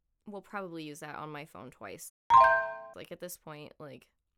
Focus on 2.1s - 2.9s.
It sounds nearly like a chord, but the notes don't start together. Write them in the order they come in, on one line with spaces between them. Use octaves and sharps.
A#5 C6 G5 E5 G6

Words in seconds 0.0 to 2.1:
will probably use that on my phone twice.